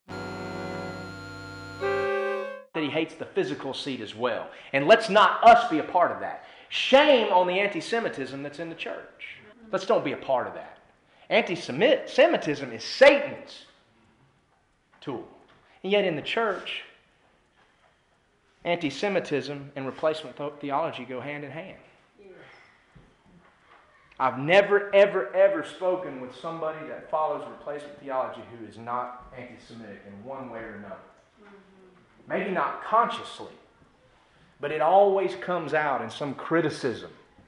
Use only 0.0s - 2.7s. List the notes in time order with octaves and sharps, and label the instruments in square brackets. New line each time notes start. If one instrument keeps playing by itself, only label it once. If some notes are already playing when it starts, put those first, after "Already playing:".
[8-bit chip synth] G#1 G2 F6 [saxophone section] E2 E3 F#3
[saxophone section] G#3 C5 C#5 [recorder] G4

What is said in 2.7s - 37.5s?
that he hates the physical seed as well. And let's not us be a part of that. Shame on the anti Semitism that's in the church. Let's don't be a part of that. Anti Semitism is Satan's tool. And yet in the church, anti Semitism and replacement theology go hand in hand. I've never, ever, ever spoken with somebody that follows replacement theology who is not anti Semitic in one way or another. Maybe not consciously, but it always comes out in some criticism